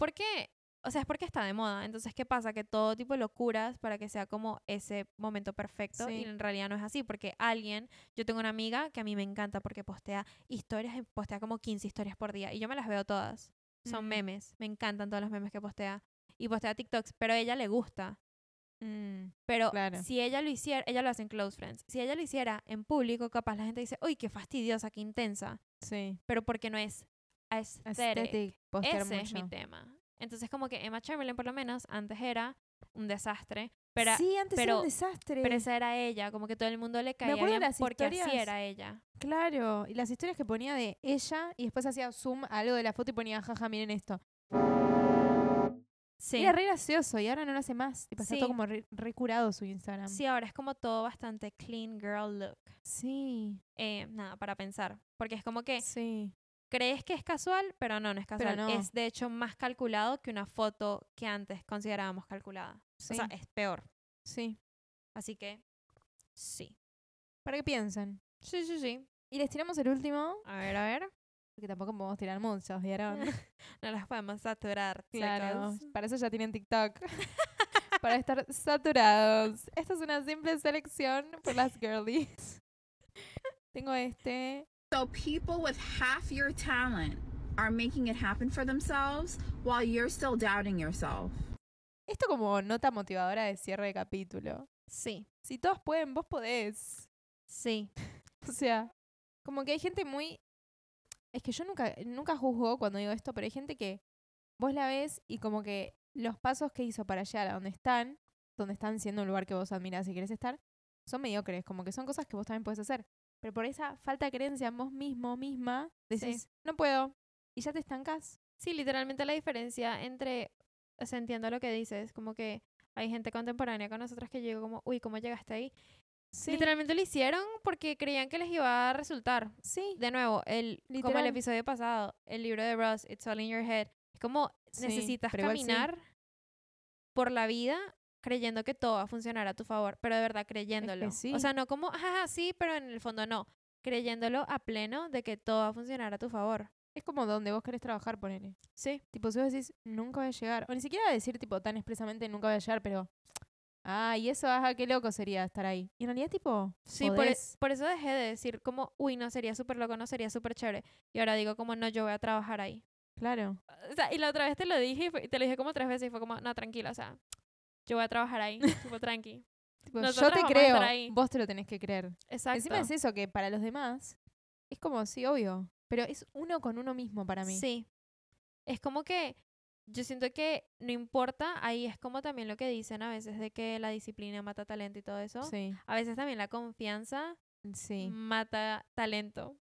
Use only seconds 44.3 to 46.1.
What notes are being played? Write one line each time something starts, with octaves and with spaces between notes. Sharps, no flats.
D#2 A2 C#3 G3 B3